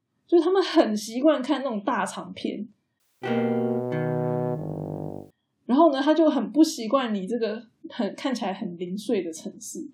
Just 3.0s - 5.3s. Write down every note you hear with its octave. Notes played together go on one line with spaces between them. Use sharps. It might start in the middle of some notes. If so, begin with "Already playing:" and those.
B2 A#3 F#4 G4
D#3
G1